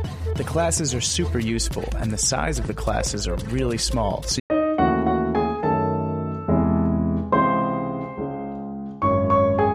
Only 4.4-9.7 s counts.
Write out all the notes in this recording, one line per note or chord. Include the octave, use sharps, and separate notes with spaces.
D#4 D#5
D#2 C#3 E3 A3 F#4 F#5
F#4 F#5
G#4 G#5
F#2 D#3 F#3 A3 A4 A5
E2 C3 E3 G#3
C#2 C3 E3 G#3 C5 C6
C#2 C#3 G#3
G#1 F#2 C#3 C#5 C#6
C#5 C#6
G#4 G#5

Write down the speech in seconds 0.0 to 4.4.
The classes are super useful, and the size of the classes are really small, so